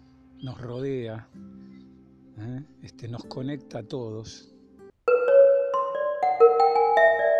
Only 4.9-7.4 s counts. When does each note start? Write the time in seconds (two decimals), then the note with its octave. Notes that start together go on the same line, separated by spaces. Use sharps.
5.08 B4
5.28 C#5
5.74 C6
5.95 D5
6.23 F#5
6.40 A#4
6.60 G5
6.75 G#5
6.97 E5
7.19 D5